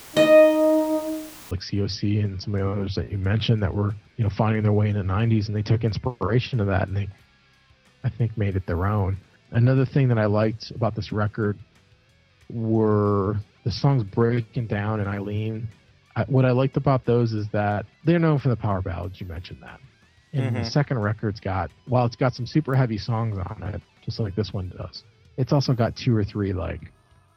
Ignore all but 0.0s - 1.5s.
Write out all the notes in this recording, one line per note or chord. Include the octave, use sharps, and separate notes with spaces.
D#4 D#5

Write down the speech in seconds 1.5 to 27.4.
like coc and some of the others that you mentioned that were you know finding their way in the 90s and they took inspiration of that and they i think made it their own another thing that i liked about this record were the songs breaking down and eileen I, what I liked about those is that they're known for the power ballads. You mentioned that. And the Mhm. second record's got, while it's got some super heavy songs on it, just like this one does, it's also got two or three like